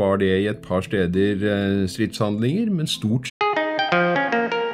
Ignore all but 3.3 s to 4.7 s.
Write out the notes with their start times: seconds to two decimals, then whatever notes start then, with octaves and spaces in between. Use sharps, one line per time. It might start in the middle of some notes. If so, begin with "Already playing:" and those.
3.41 G#4
3.56 D#4
3.79 G5
3.92 F3
4.16 C#4
4.32 A#3
4.52 A#4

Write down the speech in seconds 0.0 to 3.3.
var det i et par steder eh, stridshandlinger, men stort